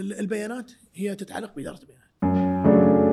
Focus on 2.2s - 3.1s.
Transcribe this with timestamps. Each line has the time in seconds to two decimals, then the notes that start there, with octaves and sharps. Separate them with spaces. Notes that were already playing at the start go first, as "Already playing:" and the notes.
2.22 F#2
2.64 C#3 F#3 A3 D4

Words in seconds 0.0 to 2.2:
ال- البيانات هي تتعلق بإدارة البيانات.